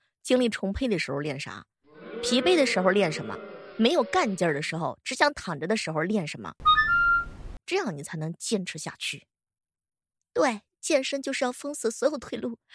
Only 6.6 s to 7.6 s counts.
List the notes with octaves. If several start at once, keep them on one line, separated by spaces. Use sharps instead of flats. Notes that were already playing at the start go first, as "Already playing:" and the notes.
D#6
A6
F6